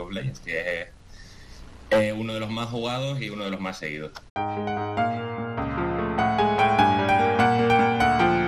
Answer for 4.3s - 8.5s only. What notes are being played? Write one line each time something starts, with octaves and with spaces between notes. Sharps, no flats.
G#2 G5
G#3
F#5
G#2
A#2 F5
A#3
A#2
C#2
F3
A3
A2 F#5
G#3 G#5
A2 G5
G2 G#5
G3
G5
A#3
A#2 F#5
A#3
G5
A#2
D2 F#5
F3 G5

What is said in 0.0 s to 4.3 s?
of Legends, que es eh, uno de los más jugados y uno de los más seguidos.